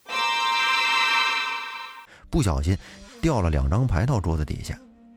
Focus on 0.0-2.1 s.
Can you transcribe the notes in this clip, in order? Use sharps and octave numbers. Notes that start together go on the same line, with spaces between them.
A#5 C6 D6 E6 G6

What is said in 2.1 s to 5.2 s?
不小心掉了两张牌到桌子底下，